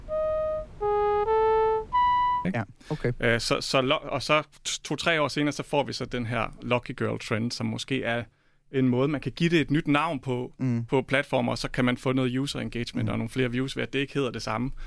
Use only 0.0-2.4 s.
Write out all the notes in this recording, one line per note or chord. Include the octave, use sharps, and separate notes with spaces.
D#5
G#4
A4
B5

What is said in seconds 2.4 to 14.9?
Ikke? Ja, okay. Uh, så, så, og så to-tre år senere, så får vi så den her lucky girl trend, som måske er en måde, man kan give det et nyt navn på, mm. på platformer, og så kan man få noget user engagement mm. og nogle flere views ved, at det ikke hedder det samme.